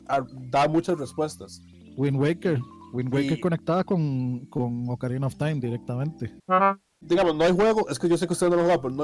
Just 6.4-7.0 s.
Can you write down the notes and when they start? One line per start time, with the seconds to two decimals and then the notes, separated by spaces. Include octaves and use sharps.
6.50 F#3
6.59 G3